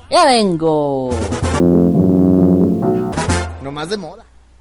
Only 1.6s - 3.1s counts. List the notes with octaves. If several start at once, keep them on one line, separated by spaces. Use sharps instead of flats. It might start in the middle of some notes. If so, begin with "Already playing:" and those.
Already playing: F2 G#2 F3
A3
A1 F#2
G#2
F3
A3
B1